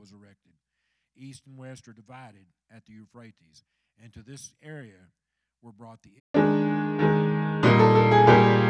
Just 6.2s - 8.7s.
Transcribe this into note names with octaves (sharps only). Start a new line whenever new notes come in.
D#3 G#3 D4
D#3 G#3
A#2 G3 A#3 D#4
A4
A4
G#4
A#2 G3 A#3 G4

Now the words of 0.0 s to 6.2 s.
was erected. East and west are divided at the Euphrates. And to this area were brought the